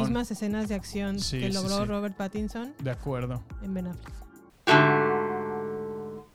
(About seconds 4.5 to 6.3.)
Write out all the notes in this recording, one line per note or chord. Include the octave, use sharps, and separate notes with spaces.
G#2 D3 E3 A3 F#4 G4